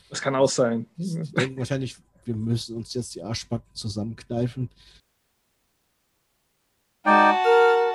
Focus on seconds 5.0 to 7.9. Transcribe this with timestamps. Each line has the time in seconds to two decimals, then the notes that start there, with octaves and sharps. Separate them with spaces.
7.06 G#3 D#4 F#4 D5 G5 A5
7.45 A#4 F6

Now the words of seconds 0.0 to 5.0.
Das kann auch sein. denken wahrscheinlich, wir müssen uns jetzt die Arschbacken zusammenkneifen.